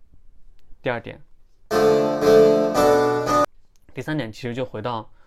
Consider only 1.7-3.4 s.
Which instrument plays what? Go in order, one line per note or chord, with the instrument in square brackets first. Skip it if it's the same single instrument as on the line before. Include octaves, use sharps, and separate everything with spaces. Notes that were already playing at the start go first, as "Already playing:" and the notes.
[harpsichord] D3 F3 A3
D3 F3 A3
B2 B3 D4 A4
B2 B3 D4